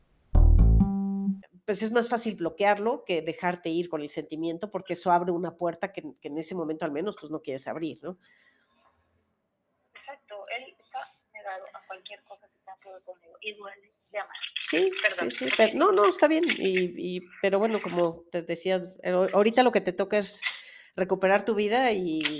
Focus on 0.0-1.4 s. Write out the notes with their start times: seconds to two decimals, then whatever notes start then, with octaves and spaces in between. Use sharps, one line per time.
0.35 D#1
0.59 A1
0.80 G3